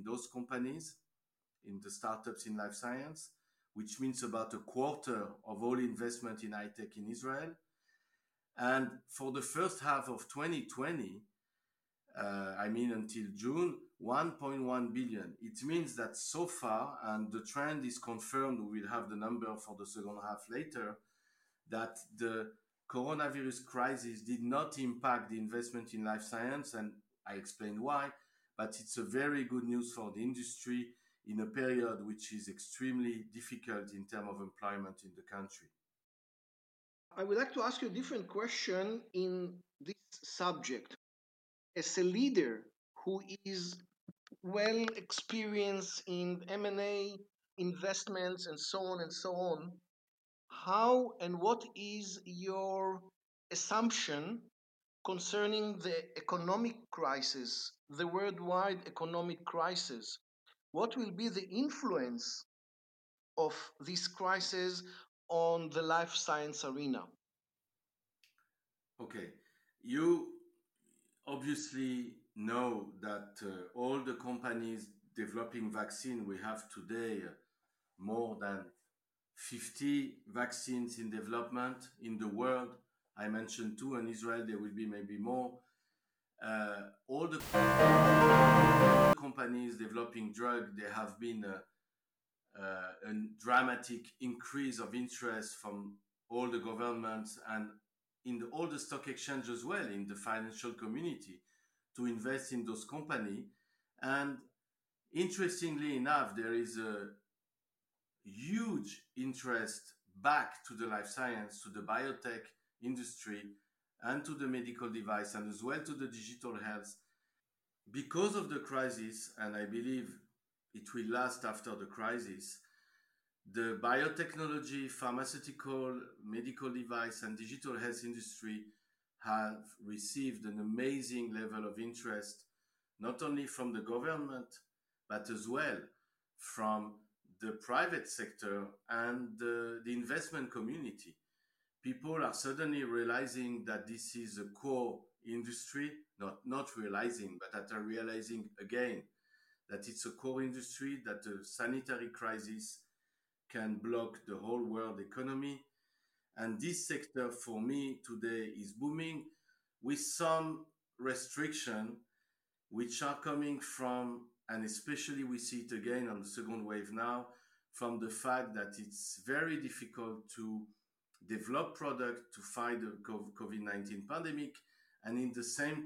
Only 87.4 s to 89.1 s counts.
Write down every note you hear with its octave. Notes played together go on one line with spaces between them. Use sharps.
C2 C5
C3 D#3 A#3 D#5
C2 C5
A#4
C3 D#3 A#3
C5
C2 C5
C3 G3 C4